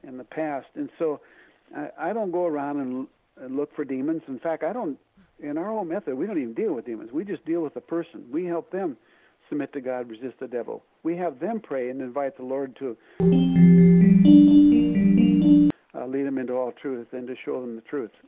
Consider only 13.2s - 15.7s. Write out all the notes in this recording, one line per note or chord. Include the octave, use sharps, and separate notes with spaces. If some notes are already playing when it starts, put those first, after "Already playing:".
Already playing: F3 G4
C4
F3
F3
G3
D4
D4
A#3
G3
A#3
D4